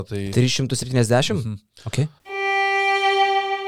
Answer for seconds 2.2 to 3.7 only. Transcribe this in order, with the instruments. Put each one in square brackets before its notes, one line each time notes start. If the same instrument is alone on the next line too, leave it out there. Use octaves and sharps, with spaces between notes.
[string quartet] G4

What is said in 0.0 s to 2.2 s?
Tai, 370? Mhm. Okay.